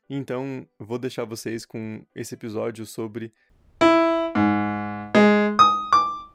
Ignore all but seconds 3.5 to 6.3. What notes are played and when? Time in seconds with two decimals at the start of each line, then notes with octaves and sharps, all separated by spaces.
3.81 E4
4.35 G#2
5.15 G#3
5.59 D#6
5.93 D6